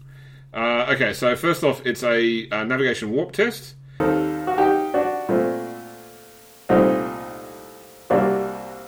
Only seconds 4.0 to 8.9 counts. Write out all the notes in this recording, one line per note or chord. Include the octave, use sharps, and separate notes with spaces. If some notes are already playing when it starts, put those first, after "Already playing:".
Already playing: D#2 D#3 G3 C4 A4 C5
F#4
D#4 G4
D4 F#4
A#2 A3 C4
C2 A#2 A3 C4 D#4
C2 C3 G3 A#3 D4 F#4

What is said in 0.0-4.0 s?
Uh, okay, so first off, it's a, uh navigation warp test